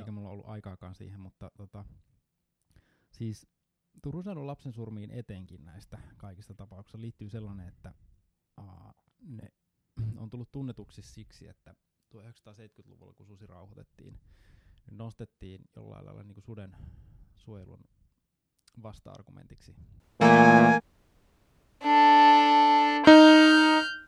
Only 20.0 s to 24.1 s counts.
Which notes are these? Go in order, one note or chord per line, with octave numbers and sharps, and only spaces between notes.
A#2 E3 A3 A#3 G#5
D4 A4
D#4 F6 G6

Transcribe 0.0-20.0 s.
eikä mulla ollut aikaakaan siihen, mutta tota, siis Turun lapsen surmiin etenkin näistä kaikista tapauksista liittyy sellainen, että aa, ne on tullut tunnetuksi siksi, että 1970-luvulla, kun susi rauhoitettiin, niin nostettiin jollain lailla niin kuin suden suojelun vasta-argumentiksi